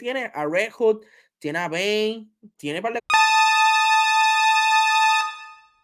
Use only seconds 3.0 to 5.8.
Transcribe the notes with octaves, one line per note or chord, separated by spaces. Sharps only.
A5 D#6